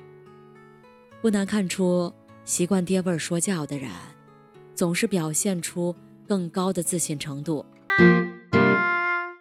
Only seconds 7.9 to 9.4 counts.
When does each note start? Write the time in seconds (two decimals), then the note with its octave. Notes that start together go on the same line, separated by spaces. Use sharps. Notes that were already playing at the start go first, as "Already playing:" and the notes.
Already playing: G4
7.98 F3 A#3 F4
8.53 C3 G3 A#3 D4 F4